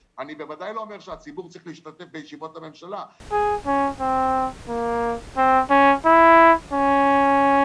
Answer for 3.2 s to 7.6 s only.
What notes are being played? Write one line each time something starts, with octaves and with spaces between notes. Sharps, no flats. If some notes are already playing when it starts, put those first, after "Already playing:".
G#4
C#4
C4
A#3
C4
C#4
E4
C#4